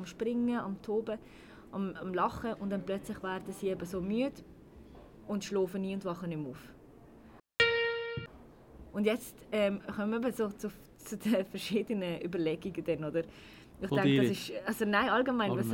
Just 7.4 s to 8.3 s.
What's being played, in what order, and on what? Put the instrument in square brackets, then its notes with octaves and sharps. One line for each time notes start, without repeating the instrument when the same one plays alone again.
[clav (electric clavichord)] A#4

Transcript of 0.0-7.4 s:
am Springen, am Toben, am, am Lachen und dann plötzlich werden sie eben so müde und schlafen nie und wachen nicht mehr auf.